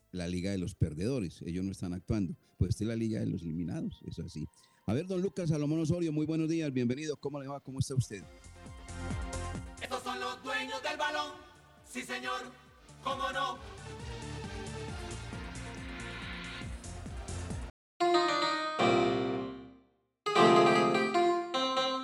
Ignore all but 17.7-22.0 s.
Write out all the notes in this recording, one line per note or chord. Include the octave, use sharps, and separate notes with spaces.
F4
D#4
D4
D#4
C2 A#2 G3
G#4
D2 C3 F3 G#3 G4
G#4
G4
G#4
G4
F4
C4
C4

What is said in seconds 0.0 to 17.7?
la liga de los perdedores, ellos no están actuando. Pues esta es la liga de los eliminados, eso así. A ver, don Lucas Salomón Osorio, muy buenos días, bienvenido, ¿cómo le va? ¿Cómo está usted? Estos son los dueños del balón. Sí, señor. ¿Cómo no?